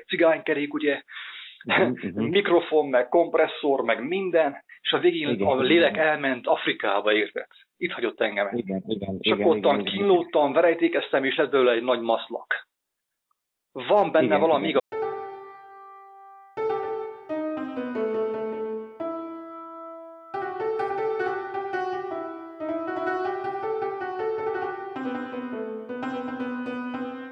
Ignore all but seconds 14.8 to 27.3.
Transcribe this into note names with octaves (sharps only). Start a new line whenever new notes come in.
A4
G4
A4
G4
A4
D#4
C4
B3
A3
A3
A3
A3
E4
G4
F#4
A4
G4
G4
A4
F#4
G4
G4
F#4
G4
E4
D#4
E4
F#4
E4
F#4
G4
G4
A4
G4
F#4
A4
A4
G4
F#4
G4
C4
B3
C4
B3
A3
B3
C4
B3
C4
B3
B3
C4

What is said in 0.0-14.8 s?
cigánykerék, ugye, uh-huh. mikrofon, meg kompresszor, meg minden, és a végén igen, a lélek igen. elment Afrikába, érted? Itt hagyott engem. Igen, igen, és akkor ottan kínlódtam, verejtékeztem, és lett belőle egy nagy maszlak. Van benne igen, valami igen.